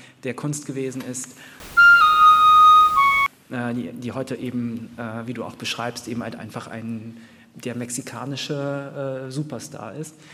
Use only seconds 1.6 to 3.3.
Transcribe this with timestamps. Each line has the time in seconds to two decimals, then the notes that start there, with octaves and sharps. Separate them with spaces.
1.77 F6
2.01 D#6
2.96 C#6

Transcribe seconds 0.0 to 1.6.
der Kunst gewesen ist.